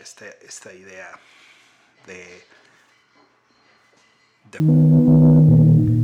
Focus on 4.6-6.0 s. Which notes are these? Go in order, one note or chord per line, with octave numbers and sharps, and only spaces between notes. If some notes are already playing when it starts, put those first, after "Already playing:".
Already playing: D#3
B3
D#3
A#2
A#2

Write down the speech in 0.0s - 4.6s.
este, esta idea de, de